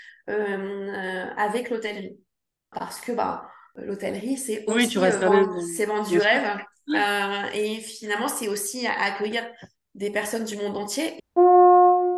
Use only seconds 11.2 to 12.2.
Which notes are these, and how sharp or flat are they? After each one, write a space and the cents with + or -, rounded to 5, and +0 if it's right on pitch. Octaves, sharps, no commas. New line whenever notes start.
F4 +45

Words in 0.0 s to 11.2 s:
avec l'hôtellerie? Parce que bah l'hôtellerie, c'est Oui, aussi tu restes euh, quand même. vendre, c'est vendre du rêve. Euh, et finalement, c'est aussi accueillir des personnes du monde entier.